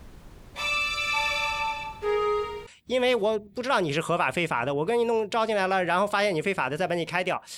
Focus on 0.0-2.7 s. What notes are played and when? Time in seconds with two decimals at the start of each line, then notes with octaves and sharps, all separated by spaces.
0.57 D5 D6 E6
1.13 A5
2.02 G#4 A#4